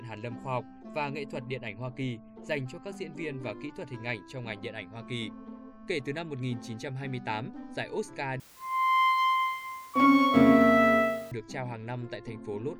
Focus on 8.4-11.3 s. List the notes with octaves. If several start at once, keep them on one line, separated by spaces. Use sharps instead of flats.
C6
C4 C#4 C#6
F2 C#3 A#3 E5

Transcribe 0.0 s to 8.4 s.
Hàn lâm Khoa học và Nghệ thuật Điện ảnh Hoa Kỳ dành cho các diễn viên và kỹ thuật hình ảnh trong ngành điện ảnh Hoa Kỳ. Kể từ năm 1928, giải Oscar